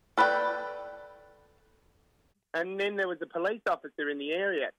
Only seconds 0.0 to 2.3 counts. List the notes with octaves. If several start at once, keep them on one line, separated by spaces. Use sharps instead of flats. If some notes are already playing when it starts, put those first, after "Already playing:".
A4 B4 D5 D#5 G5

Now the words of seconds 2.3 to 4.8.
And then there was a police officer in the area.